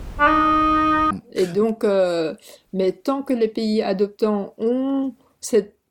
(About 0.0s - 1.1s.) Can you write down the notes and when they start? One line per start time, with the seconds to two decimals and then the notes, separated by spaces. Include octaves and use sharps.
0.20 D4
0.27 D#4